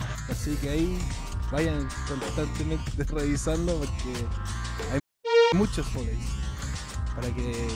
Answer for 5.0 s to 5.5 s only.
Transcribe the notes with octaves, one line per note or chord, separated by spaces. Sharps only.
A#4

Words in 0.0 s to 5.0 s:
Así que ahí vayan constantemente revisando porque hay